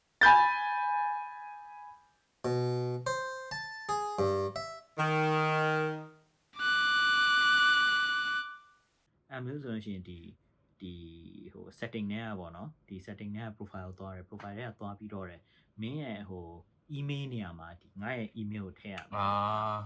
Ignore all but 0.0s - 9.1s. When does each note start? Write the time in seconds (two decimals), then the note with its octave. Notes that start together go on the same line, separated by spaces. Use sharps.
0.21 G#5 B5 G6 A6
2.45 B2
3.07 C5
3.51 A5
3.89 G#4
4.19 G2
4.56 E5
4.98 D#3
6.60 D6 F#6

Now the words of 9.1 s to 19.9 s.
အဲမျိုးဆိုလို့ရှိရင်ဒီဒီ ဟို setting နဲ့อ่ะဗောနော်ဒီ setting နဲ့ profile သွားတယ် profile တွေကသွားပြီးတော့တယ် မင်းရဲ့ဟို email နေရာမှာဒီငါရဲ့ email ကိုထည့်ရမှာ